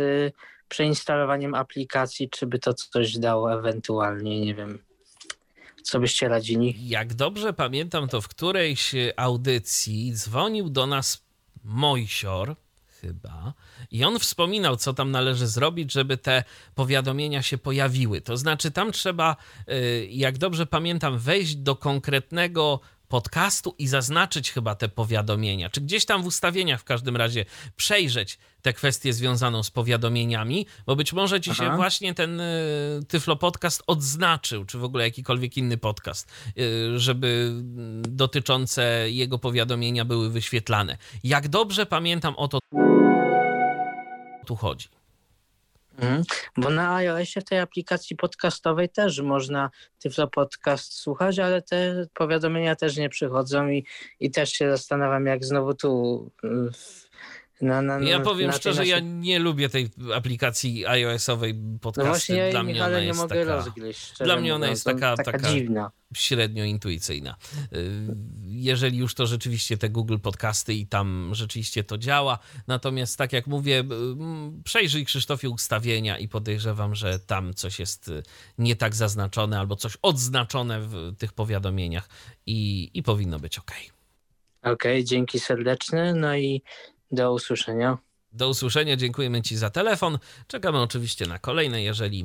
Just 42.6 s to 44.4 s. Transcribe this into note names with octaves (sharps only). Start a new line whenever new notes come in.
D3 F3 G#3 B3 F#4 F#5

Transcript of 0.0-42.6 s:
y, przeinstalowaniem aplikacji, czy by to coś dało ewentualnie, nie wiem. Co byście radzili? Jak dobrze pamiętam, to w którejś audycji dzwonił do nas Mojsior, chyba, i on wspominał, co tam należy zrobić, żeby te powiadomienia się pojawiły. To znaczy, tam trzeba, y, jak dobrze pamiętam, wejść do konkretnego podcastu i zaznaczyć chyba te powiadomienia, czy gdzieś tam w ustawieniach w każdym razie przejrzeć tę kwestię związaną z powiadomieniami, bo być może ci Aha. się właśnie ten y, Tyflo Podcast odznaczył, czy w ogóle jakikolwiek inny podcast, y, żeby dotyczące jego powiadomienia były wyświetlane. Jak dobrze pamiętam, o to